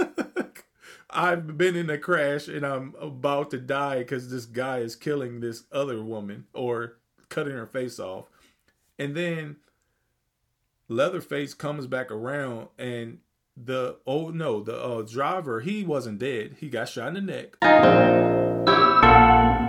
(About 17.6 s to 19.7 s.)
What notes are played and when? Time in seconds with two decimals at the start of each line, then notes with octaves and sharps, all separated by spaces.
17.62 D#4 F4 G#5 A#5
17.83 A#1 C4
18.67 E4 G4 C#5 E6
19.03 A#1 A#3 F4 A4 E5 F#5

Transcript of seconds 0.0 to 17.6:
I've been in a crash and I'm about to die because this guy is killing this other woman or cutting her face off. And then Leatherface comes back around and the oh no the uh, driver he wasn't dead he got shot in the neck